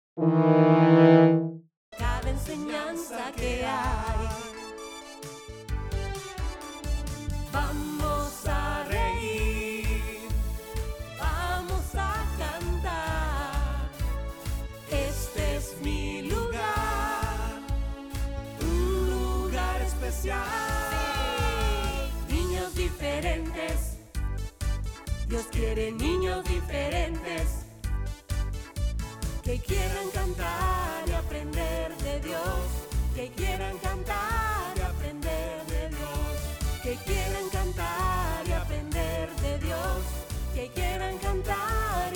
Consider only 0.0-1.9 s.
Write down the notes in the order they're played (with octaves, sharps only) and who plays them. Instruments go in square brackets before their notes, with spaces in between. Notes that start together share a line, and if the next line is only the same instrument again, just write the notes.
[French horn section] D#3 E3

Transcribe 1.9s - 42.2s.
cada enseñanza que hay. Dios quiere niños diferentes que quieran cantar y aprender de Dios, que quieran cantar y aprender de Dios, que quieran cantar y aprender de Dios, que quieran cantar